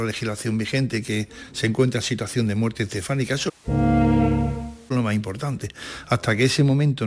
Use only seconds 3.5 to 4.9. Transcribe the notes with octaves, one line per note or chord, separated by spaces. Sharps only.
C#2 G#2 A#3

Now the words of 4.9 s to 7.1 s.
es lo más importante. Hasta que ese momento